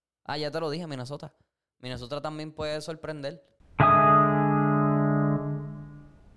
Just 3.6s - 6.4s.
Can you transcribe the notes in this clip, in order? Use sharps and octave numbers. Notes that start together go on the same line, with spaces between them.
D3 G#3 E5 G#5 D#6